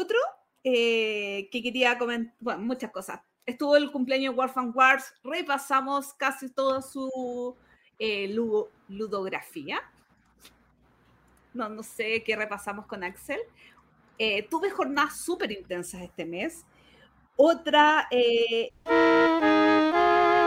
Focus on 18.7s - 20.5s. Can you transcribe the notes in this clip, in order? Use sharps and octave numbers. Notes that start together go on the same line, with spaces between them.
E4 A#4
D#4 G#4
F4 G#4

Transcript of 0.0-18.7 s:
otro eh, que quería comentar, bueno, muchas cosas. Estuvo el cumpleaños de Warfan Wars, repasamos casi toda su eh, ludografía no, no sé qué repasamos con Axel. Eh, tuve jornadas súper intensas este mes. Otra eh,